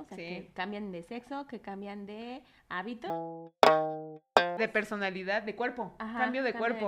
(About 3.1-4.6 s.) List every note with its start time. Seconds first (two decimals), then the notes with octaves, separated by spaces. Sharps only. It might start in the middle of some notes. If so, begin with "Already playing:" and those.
Already playing: E3
3.63 E3
3.66 D#3
4.37 F3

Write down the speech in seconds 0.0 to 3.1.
O sea, Sí. que cambian de sexo, que cambian de hábitos.